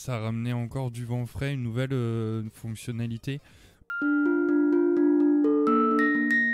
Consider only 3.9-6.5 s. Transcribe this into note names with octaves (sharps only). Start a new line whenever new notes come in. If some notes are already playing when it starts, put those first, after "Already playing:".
Already playing: F6
D4
F4
D4
F4
D4
D4
A4
A#3 E6
D4
A#6
A#3
A#6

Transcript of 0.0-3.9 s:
Ça ramenait encore du vent frais, une nouvelle euh, fonctionnalité.